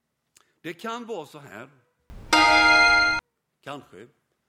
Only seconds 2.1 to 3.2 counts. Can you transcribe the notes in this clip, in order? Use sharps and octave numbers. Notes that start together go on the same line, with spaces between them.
D#4 A#4 F5 G#5 B6 C7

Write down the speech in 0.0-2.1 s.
Det kan vara så här,